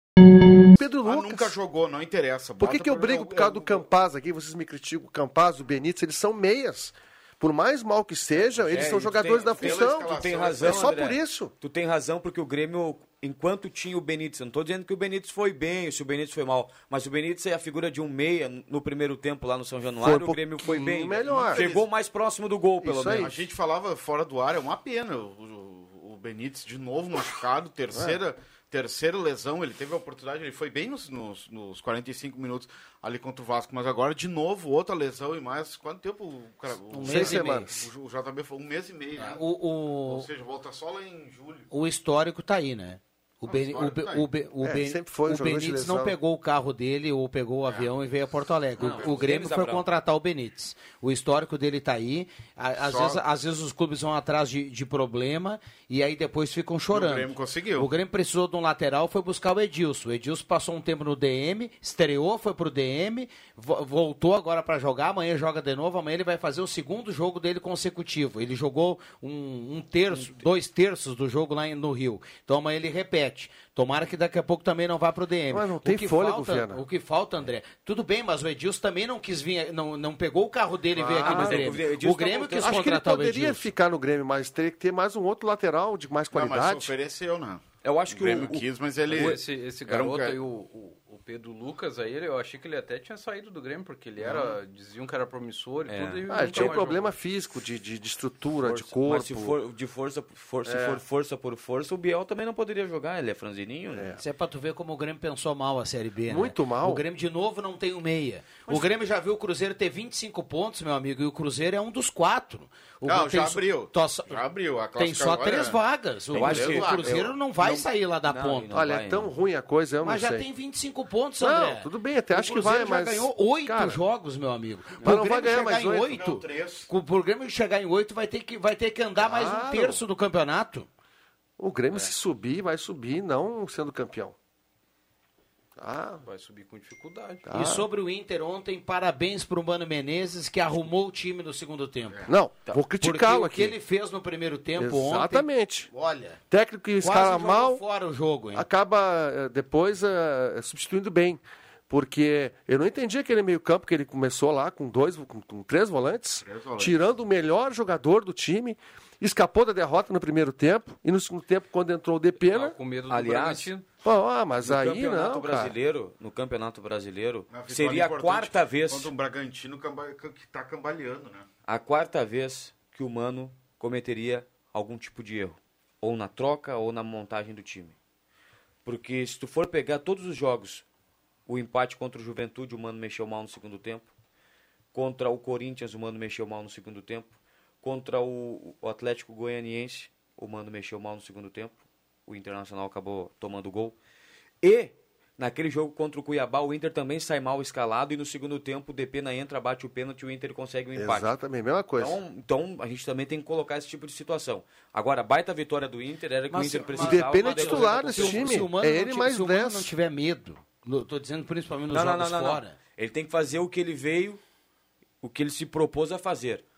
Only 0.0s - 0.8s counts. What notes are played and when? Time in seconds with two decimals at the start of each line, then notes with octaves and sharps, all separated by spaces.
0.17 F#3
0.41 F#3